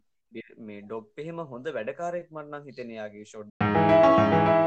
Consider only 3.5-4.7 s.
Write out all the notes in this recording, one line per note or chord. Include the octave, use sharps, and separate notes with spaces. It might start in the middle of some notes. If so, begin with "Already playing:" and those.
G#2
E3
E4
C#4
G#2
E3
E4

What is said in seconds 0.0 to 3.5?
මේ ඩොප් එහෙම හොඳ වැඩකාරෙක් මන්නම් හිතනයාගේ ෂොට්